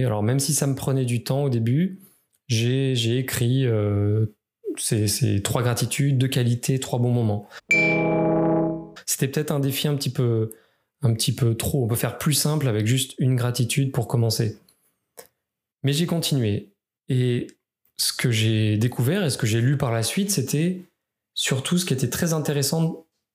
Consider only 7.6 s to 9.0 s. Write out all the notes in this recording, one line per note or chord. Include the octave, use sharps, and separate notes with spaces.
C2 E3 G#3 D7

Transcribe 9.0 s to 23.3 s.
C'était peut-être un défi un petit peu un petit peu trop. On peut faire plus simple avec juste une gratitude pour commencer. Mais j'ai continué. Et ce que j'ai découvert et ce que j'ai lu par la suite, c'était surtout ce qui était très intéressant